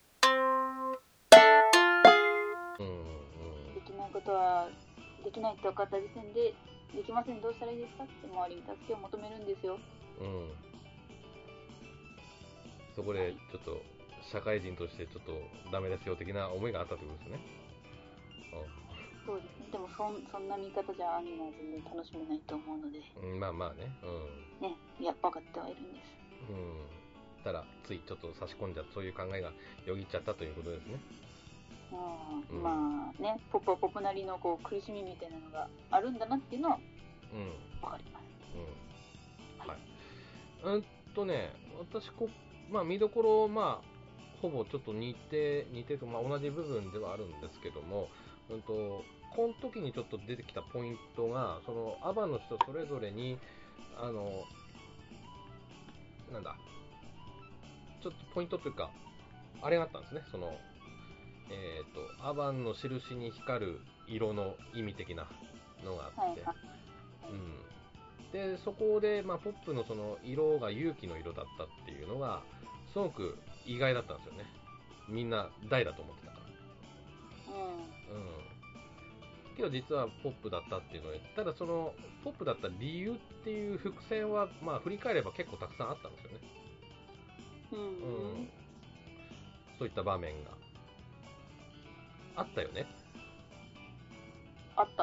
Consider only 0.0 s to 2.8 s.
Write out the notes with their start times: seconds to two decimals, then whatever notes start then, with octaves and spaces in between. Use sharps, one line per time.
0.23 C4
1.32 D4 A4 E5
1.73 F4
2.05 G#4 F5